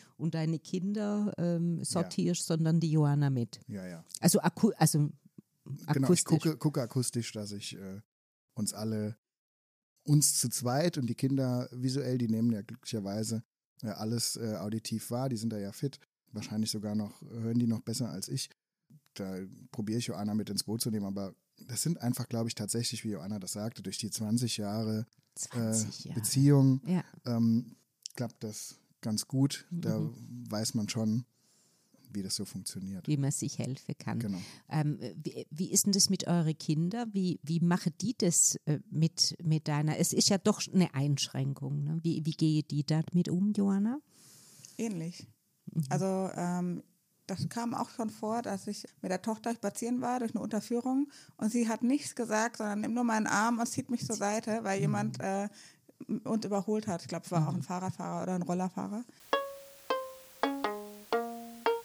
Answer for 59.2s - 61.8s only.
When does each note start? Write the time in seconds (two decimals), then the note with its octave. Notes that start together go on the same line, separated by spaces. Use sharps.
59.33 C#5
59.90 C5
60.43 C#4
60.64 G#3
61.12 A#3
61.66 A#4